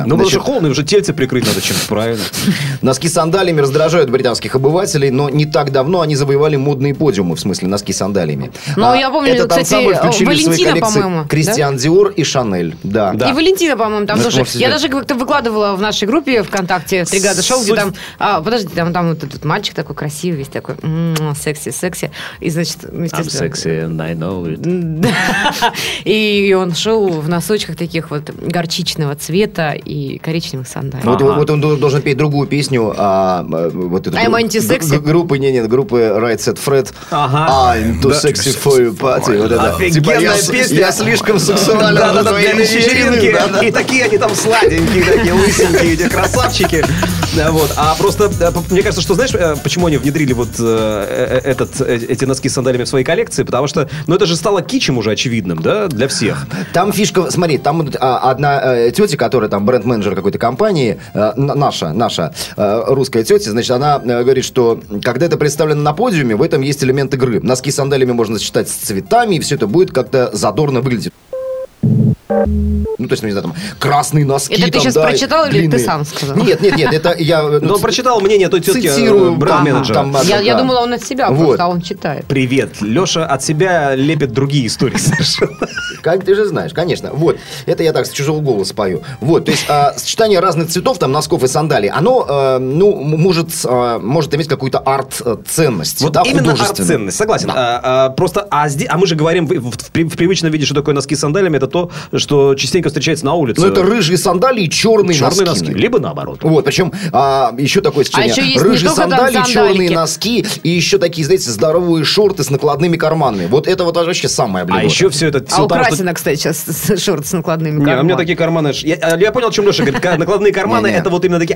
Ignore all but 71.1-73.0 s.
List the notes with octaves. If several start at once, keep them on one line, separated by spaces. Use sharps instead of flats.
C5
A#2 C#3 E3 G#3 A3
G#3 A#4 C#5 D5 G5
D#2 G#3
A4